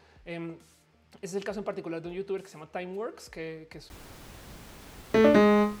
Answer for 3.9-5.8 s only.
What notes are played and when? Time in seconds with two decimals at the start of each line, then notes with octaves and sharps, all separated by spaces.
5.14 A3
5.24 D4
5.34 G#3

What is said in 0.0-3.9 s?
Em, ese es el caso en particular de un youtuber que se llama Timeworks, que, es,